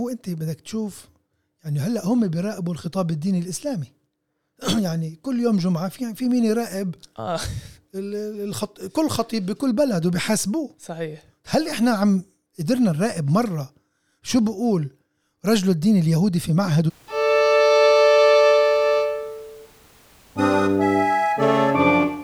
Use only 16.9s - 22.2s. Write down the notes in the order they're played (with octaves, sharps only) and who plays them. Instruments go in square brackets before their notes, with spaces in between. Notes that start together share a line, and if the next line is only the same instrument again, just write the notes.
[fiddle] A4 D5
[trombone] G2 [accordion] C4 D4 D#6
[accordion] E5 [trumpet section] G#5
[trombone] C#3 [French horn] A3 [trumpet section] G#4 C#5 A5 [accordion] A4 D5
[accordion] F#2 F3 [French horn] D4 [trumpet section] C#6 D6